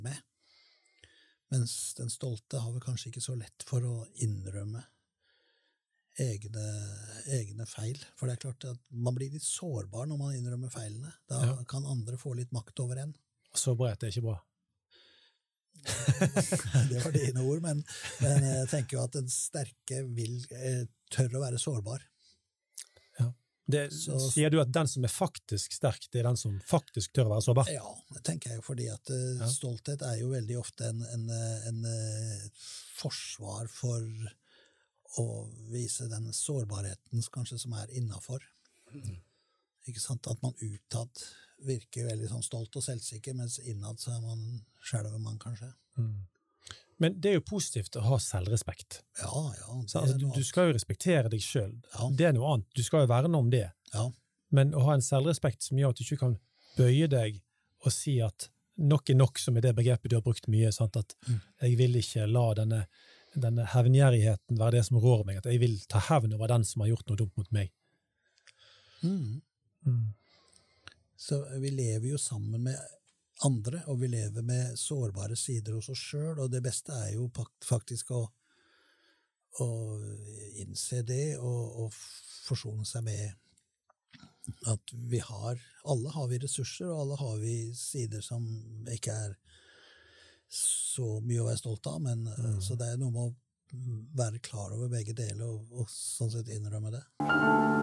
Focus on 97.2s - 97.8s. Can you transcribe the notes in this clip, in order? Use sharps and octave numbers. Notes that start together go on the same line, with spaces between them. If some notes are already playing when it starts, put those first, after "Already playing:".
Already playing: D2
F6
A3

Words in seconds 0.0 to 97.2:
med. Mens den stolte har vel kanskje ikke så lett for å innrømme egne, egne feil. For det er klart at man blir litt sårbar når man innrømmer feilene. Da Ja. kan andre få litt makt over en. Sårbarhet er ikke bra. Det var dine ord, men, men jeg tenker jo at den sterke vil tør tørre å være sårbar. Ja. Det, Så- sier du at den som er faktisk sterk, det er den som faktisk tør å være sårbar? Ja, det tenker jeg jo fordi at eh, Ja. stolthet er jo veldig ofte en, en, en, en eh, forsvar for å vise den sårbarheten kanskje som er innafor. Mm. At man utad virker veldig sånn stolt og selvsikker, mens innad så er man skjelver man kanskje. Men det er jo positivt å ha selvrespekt. Ja, ja. Så, altså, du, du skal jo respektere deg sjøl. Ja. Det er noe annet. Du skal jo verne om det. Ja, Men å ha en selvrespekt som gjør at du ikke kan bøye deg og si at nok er nok, som er det begrepet du har brukt mye. Sant? At Mm. jeg vil ikke la denne, denne hevngjerrigheten være det som rår meg. At jeg vil ta hevn over den som har gjort noe dumt mot meg. Mm. Så vi lever jo sammen med andre, og vi lever med sårbare sider hos oss sjøl, og det beste er jo faktisk å, å innse det og, og forsone seg med at vi har Alle har vi ressurser, og alle har vi sider som ikke er så mye å være stolt av, men mm. så det er noe med å være klar over begge deler og, og sånn sett innrømme det.